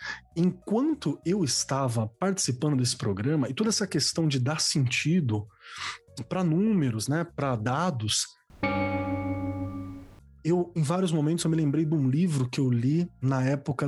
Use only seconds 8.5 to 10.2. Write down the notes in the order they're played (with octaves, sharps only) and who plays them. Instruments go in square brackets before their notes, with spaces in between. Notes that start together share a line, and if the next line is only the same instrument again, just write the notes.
[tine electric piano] G2 C#4 D6 C#7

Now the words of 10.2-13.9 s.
eu em vários momentos eu me lembrei de um livro que eu li na época